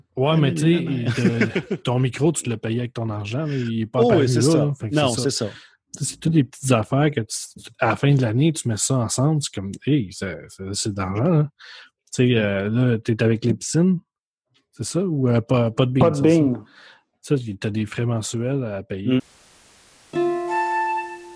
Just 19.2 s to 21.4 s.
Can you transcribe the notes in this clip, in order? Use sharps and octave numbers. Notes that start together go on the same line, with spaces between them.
F4 E5
A5